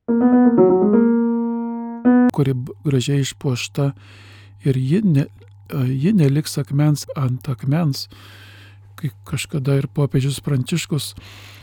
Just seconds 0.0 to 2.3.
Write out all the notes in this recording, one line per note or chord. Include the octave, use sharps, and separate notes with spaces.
A#3
B3
B3
A#3
F#3
F#3
G#3
A#3
B3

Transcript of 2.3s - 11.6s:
kuri gražiai išpuošta ir ji, ne, ji neliks akmens ant akmens, kai kažkada ir popiežius Pranciškus,